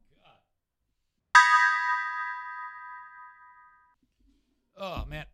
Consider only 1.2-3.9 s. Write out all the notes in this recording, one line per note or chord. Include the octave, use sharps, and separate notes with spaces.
B5 D#6 G6 G#6 A#6 B6